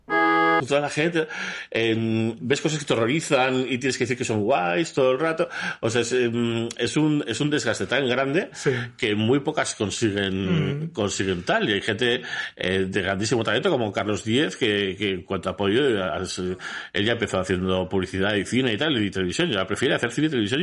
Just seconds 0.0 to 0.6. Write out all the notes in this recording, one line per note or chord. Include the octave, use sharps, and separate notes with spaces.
E3 G#4